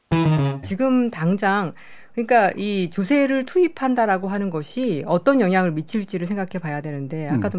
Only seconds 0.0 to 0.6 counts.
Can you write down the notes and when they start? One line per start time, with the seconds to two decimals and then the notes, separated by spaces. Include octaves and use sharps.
0.12 E3
0.26 D#3
0.38 C#3